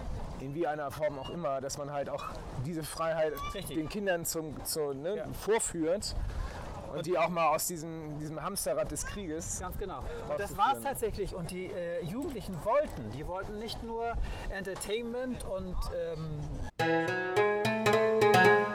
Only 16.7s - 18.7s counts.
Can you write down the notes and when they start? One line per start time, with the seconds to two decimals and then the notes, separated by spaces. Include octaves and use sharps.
16.79 E3
17.08 F#3
17.36 G#3
17.65 A3
17.86 G#3
17.93 A3
18.21 G#3
18.34 F#3
18.44 G#3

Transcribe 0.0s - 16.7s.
in wie einer Form auch immer, dass man halt auch diese Freiheit Richtig. den Kindern zum, zu, ne, Ja. vorführt und die auch mal aus diesem, diesem Hamsterrad des Krieges. Ganz genau. Und das war es tatsächlich. Und die äh, Jugendlichen wollten, die wollten nicht nur Entertainment und ähm,